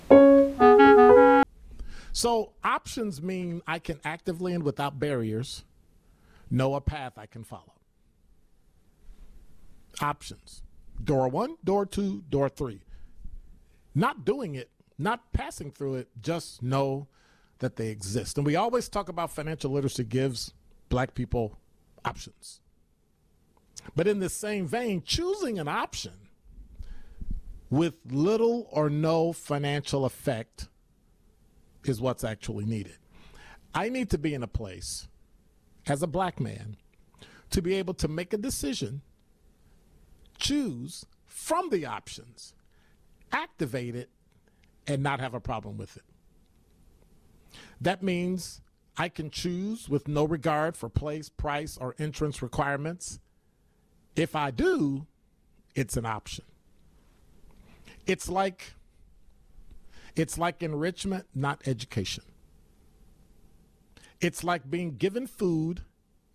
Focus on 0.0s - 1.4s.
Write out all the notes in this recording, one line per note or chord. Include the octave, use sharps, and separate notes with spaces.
C#4 C#5
B3 G#4
C#4
G#4
B3
B4
C#4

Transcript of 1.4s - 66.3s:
So options mean I can actively and without barriers know a path I can follow. Options. Door one, door two, door three. Not doing it, not passing through it, just know that they exist. And we always talk about financial literacy gives black people options. But in the same vein, choosing an option with little or no financial effect is what's actually needed. I need to be in a place as a black man to be able to make a decision, choose from the options, activate it, and not have a problem with it. That means I can choose with no regard for place, price, or entrance requirements. If I do, it's an option. It's like it's like enrichment, not education. It's like being given food,